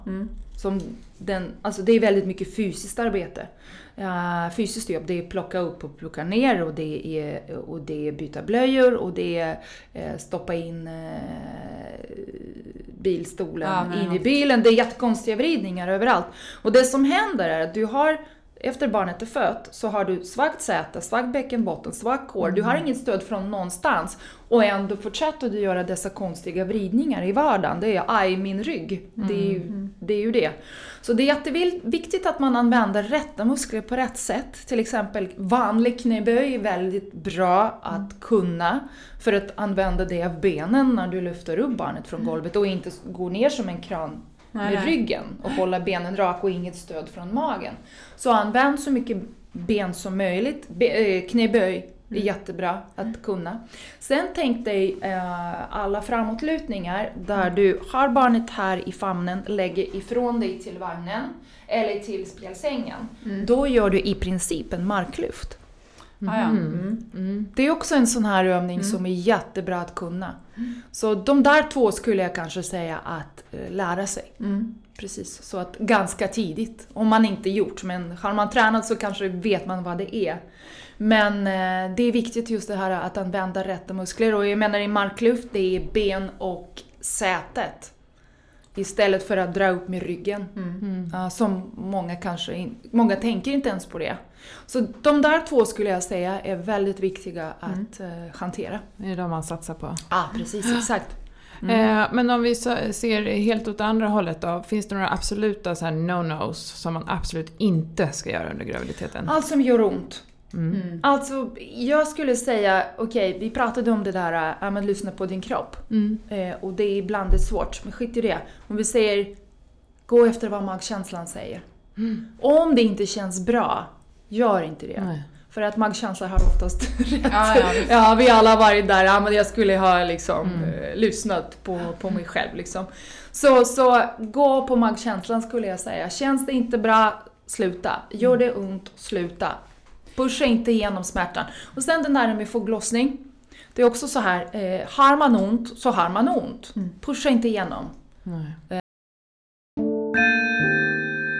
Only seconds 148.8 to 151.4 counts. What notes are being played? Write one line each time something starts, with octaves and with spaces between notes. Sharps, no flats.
A3 D4
A#3 F5 G6 A6 D#7
D#3 C4 G4